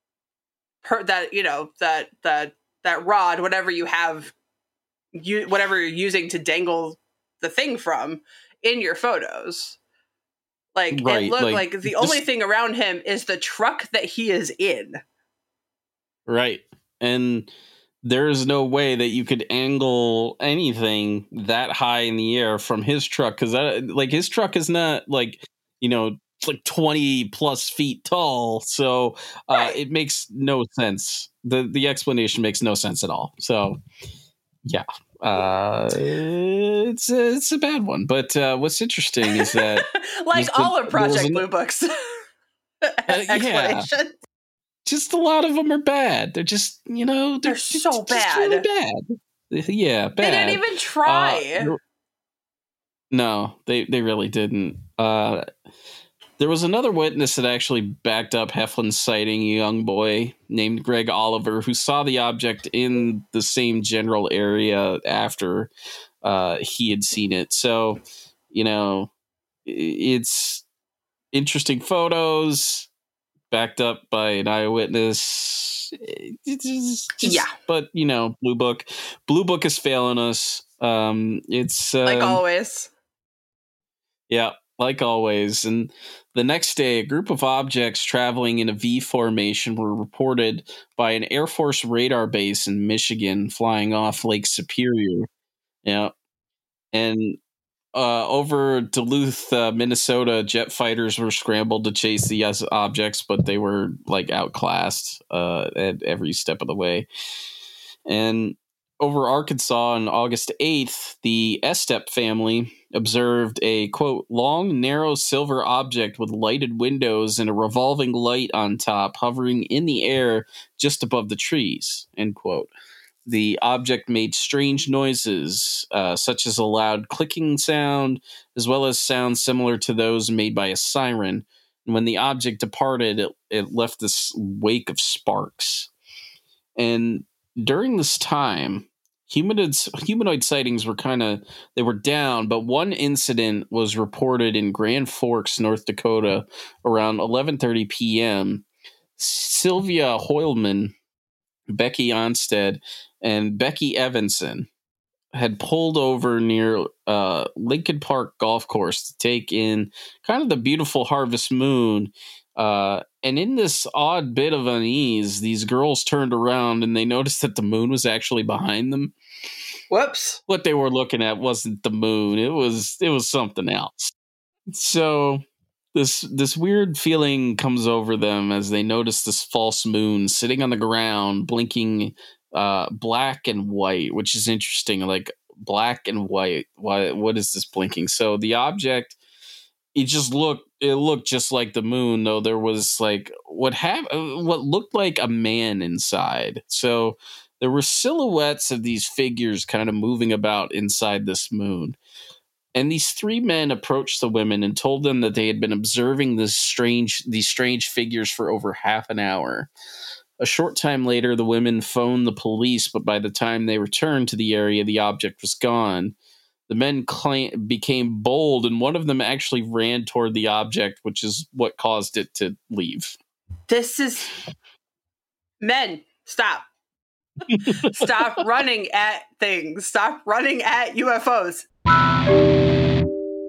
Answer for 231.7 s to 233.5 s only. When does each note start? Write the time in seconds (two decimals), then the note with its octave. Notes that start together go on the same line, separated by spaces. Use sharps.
231.86 E2 C3 B5 E6 F#6
232.27 D#4 G4 D5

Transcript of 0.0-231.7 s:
per that you know that that that rod whatever you have you whatever you're using to dangle the thing from in your photos. Like right, it looked like, like the only thing around him is the truck that he is in. Right. And there is no way that you could angle anything that high in the air from his truck because that like his truck is not like you know like 20 plus feet tall so uh, right. it makes no sense the the explanation makes no sense at all so yeah, uh, it's a, it's a bad one. But uh, what's interesting is that like all the, of Project Blue Books uh, yeah, just a lot of them are bad. They're just you know they're, they're so bad, really bad. Yeah, bad. They didn't even try. Uh, no, they they really didn't. Uh, there was another witness that actually backed up Heflin's sighting, a young boy named Greg Oliver, who saw the object in the same general area after uh, he had seen it. So, you know, it's interesting photos backed up by an eyewitness. Just, yeah, but you know, Blue Book, Blue Book is failing us. Um, it's um, like always. Yeah, like always. And the next day, a group of objects traveling in a V formation were reported by an Air Force radar base in Michigan flying off Lake Superior. Yeah. And uh, over Duluth, uh, Minnesota, jet fighters were scrambled to chase the objects, but they were like outclassed uh, at every step of the way. And over Arkansas on August 8th, the Estep family observed a quote, long, narrow silver object with lighted windows and a revolving light on top hovering in the air just above the trees, end quote. The object made strange noises, uh, such as a loud clicking sound, as well as sounds similar to those made by a siren. And when the object departed, it, it left this wake of sparks. And during this time, humanoids humanoid sightings were kind of they were down but one incident was reported in grand forks north dakota around 11.30 p.m sylvia hoylman becky onstead and becky evanson had pulled over near uh, lincoln park golf course to take in kind of the beautiful harvest moon uh, and in this odd bit of unease, these girls turned around and they noticed that the moon was actually behind them. Whoops. What they were looking at wasn't the moon. It was it was something else. So this this weird feeling comes over them as they notice this false moon sitting on the ground blinking uh black and white, which is interesting like black and white. Why what is this blinking? So the object it just looked it looked just like the moon though there was like what have what looked like a man inside so there were silhouettes of these figures kind of moving about inside this moon and these three men approached the women and told them that they had been observing this strange these strange figures for over half an hour a short time later the women phoned the police but by the time they returned to the area the object was gone the men claim, became bold, and one of them actually ran toward the object, which is what caused it to leave. This is men. Stop. Stop running at things. Stop running at UFOs.